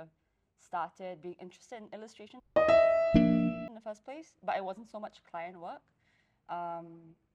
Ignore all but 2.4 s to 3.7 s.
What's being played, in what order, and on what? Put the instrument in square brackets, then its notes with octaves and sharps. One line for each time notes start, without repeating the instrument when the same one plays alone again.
[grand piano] D#5
E5
[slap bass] F3 A#3 D4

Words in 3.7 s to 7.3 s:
in the first place. But it wasn't so much client work. Um,